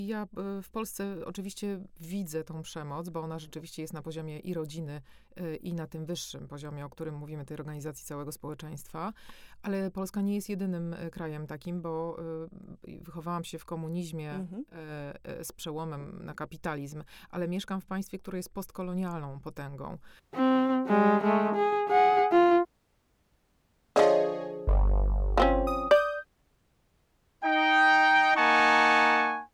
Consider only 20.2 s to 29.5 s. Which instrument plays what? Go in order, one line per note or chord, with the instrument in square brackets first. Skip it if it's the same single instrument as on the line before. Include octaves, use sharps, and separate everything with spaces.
[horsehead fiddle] C4
G3 G#3
G#3 A3
G#4
G#4 F#5
F4
[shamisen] D3 F3 [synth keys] G#4 C#5 D#5
[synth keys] G1
[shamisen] F3 C4 C#4
[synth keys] D#6
[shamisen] D5 [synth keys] D#6 G6
[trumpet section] D#4 G5
A#3 D#4 F#5 G#5 A5 C#6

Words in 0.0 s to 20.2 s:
i ja y, w Polsce oczywiście widzę tą przemoc, bo ona rzeczywiście jest na poziomie i rodziny, y, i na tym wyższym poziomie, o którym mówimy, tej organizacji całego społeczeństwa. Ale Polska nie jest jedynym krajem takim, bo wychowałam się w komunizmie mhm. z przełomem na kapitalizm, ale mieszkam w państwie, które jest postkolonialną potęgą.